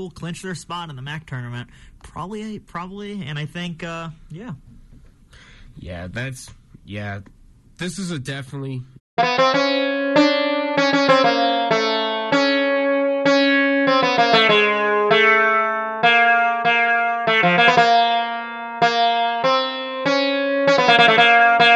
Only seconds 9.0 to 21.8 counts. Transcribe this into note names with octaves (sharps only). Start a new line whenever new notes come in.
A#3
B3
C4
C#4
D4
C#4
C#4
C4
A#3
A3
C#4
C#4
C4
B3
A#3
A3
G#3
A3
A#3
A#3
A3
F3
A#3
B3
A#3
A#3
C4
C#4
C#4
B3
A#3
A#3
A3
A#3
A#3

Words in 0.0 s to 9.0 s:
will clinch their spot in the MAC tournament. Probably, probably, and I think, uh, yeah, yeah, that's yeah. This is a definitely